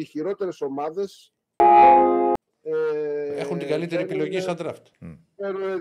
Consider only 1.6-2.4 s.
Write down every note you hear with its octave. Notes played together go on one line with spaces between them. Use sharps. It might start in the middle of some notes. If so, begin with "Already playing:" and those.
Already playing: G#3 F4 G#4
C4